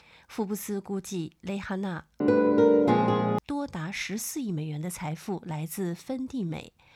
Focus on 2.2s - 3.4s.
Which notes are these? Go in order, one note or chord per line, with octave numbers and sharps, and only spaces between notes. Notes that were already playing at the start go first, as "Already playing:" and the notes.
Already playing: D2 D3 G3 C4
B4
A#4
A#2 F3 G#3 C4 G#4
G#4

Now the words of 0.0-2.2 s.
福布斯估计，蕾哈娜。